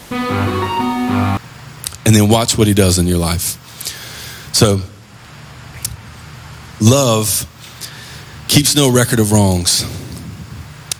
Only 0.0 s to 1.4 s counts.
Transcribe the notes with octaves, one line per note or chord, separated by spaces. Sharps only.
B3
G2
F#4
A#5
B3
G2